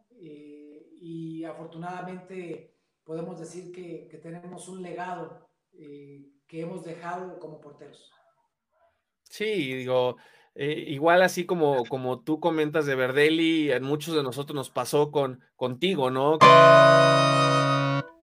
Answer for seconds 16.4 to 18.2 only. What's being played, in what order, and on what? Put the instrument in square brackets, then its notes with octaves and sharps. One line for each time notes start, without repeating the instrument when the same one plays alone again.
[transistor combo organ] C#3 [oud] E3 [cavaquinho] B4 D5 C6 [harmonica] D#5 D#6